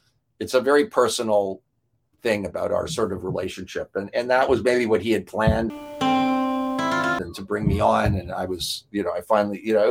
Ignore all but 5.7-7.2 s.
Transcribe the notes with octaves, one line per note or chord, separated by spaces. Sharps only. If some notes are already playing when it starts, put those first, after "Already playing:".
Already playing: D4
C4
E4
F4
F4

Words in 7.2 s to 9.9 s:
and to bring me on and i was you know i finally you know it